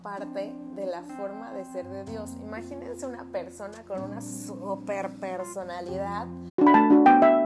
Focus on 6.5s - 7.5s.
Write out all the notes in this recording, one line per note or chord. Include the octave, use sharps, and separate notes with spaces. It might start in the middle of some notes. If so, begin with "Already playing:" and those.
D4 F#4
B5
A3 A5
D4 F#4
B3 G5
F#4 E5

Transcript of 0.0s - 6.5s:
parte de la forma de ser de Dios. Imagínense una persona con una super personalidad,